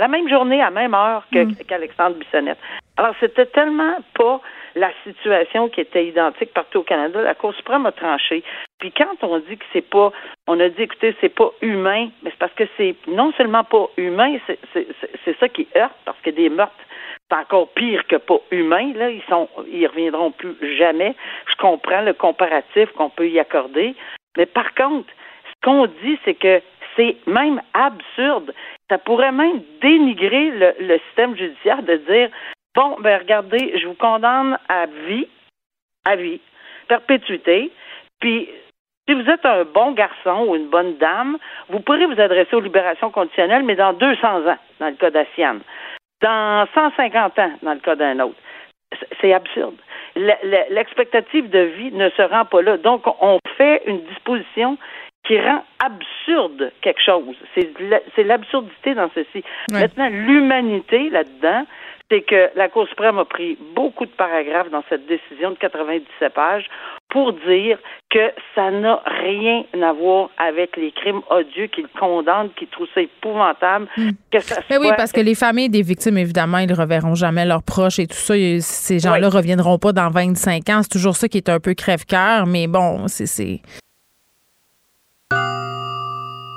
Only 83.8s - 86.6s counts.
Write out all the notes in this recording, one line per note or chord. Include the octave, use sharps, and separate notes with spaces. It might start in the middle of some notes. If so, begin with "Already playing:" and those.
B2 G4 F5 D6 D#6 F#6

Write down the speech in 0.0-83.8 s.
La même journée, à la même heure Mm. qu'Alexandre Bissonnette. Alors, c'était tellement pas la situation qui était identique partout au Canada. La Cour suprême a tranché. Puis quand on dit que c'est pas, on a dit, écoutez, c'est pas humain, mais c'est parce que c'est non seulement pas humain, c'est, c'est, c'est- c'est ça qui heurte, parce que des meurtres, c'est encore pire que pas humain. Là, ils sont, ils reviendront plus jamais. Je comprends le comparatif qu'on peut y accorder, mais par contre, ce qu'on dit, c'est que c'est même absurde. Ça pourrait même dénigrer le, système judiciaire de dire bon, ben regardez, je vous condamne à vie, à vie, perpétuité, puis si vous êtes un bon garçon ou une bonne dame, vous pourrez vous adresser aux libérations conditionnelles, mais dans 200 ans, dans le cas d'Assiane, dans 150 ans, dans le cas d'un autre. C'est- absurde. Le- le- L'expectative de vie ne se rend pas là. Donc, on fait une disposition qui rend absurde quelque chose. C'est la- c'est l'absurdité dans ceci. Maintenant, l'humanité là-dedans, c'est que la Cour suprême a pris beaucoup de paragraphes dans cette décision de 97 pages pour dire que ça n'a rien à voir avec les crimes odieux qu'ils condamnent, qu'ils trouvent ça épouvantable. Que ça Mais oui, parce que les familles des victimes, évidemment, ils ne reverront jamais leurs proches et tout ça. Ces gens-là Oui. reviendront pas dans 25 ans. C'est toujours ça qui est un peu crève-cœur. Mais bon, c'est.